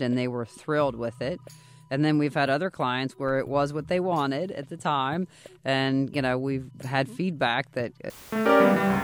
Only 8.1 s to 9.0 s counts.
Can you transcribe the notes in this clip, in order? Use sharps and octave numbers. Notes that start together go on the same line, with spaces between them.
A3
C#4 G4 A#4 D5
G3 G#3 A#3 B3
E3 G3
G1 C#2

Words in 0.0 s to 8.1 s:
and they were thrilled with it. And then we've had other clients where it was what they wanted at the time. And, you know, we've had feedback that,